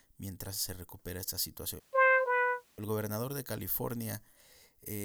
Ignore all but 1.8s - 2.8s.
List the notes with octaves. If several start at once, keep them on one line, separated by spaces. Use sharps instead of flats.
C5
B4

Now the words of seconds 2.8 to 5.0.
El gobernador de California